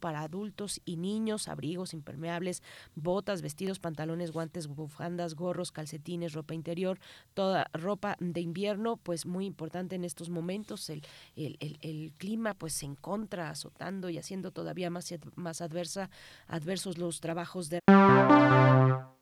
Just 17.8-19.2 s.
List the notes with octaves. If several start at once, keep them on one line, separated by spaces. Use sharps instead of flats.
G3
C3
D4
C3